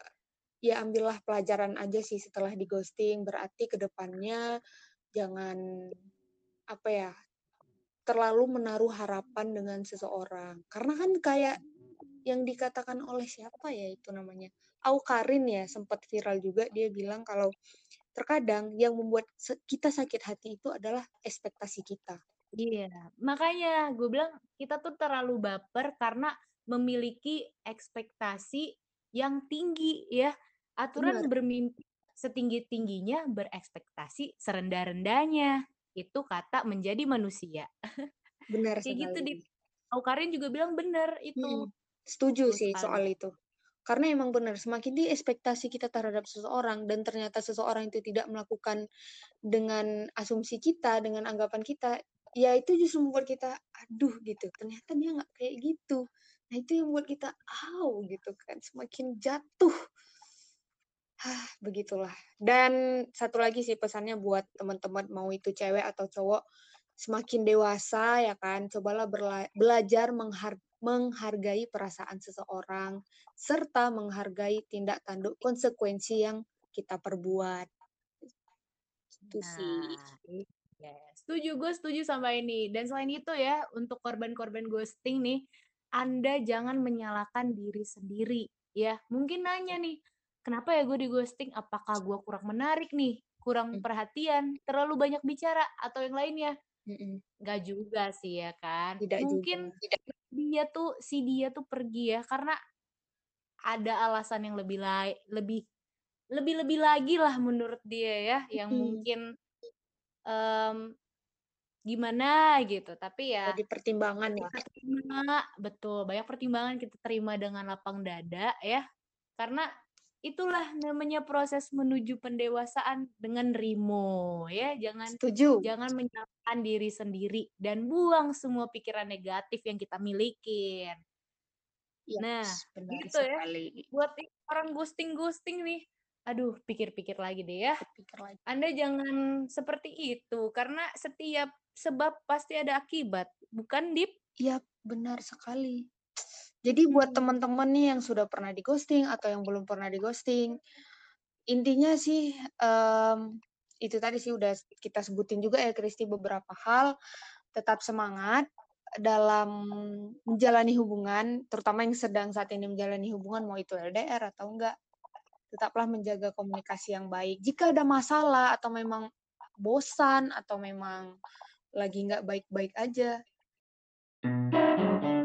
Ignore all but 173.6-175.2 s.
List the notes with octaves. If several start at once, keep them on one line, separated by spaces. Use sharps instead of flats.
B2
D#4 E4 F#4 D#5 E5
G2 F#3 G#3
D3 D4